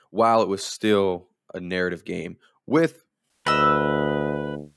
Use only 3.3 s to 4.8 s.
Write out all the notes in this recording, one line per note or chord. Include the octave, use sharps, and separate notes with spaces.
D2 B4 D#5 E6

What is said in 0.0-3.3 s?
while it was still a narrative game with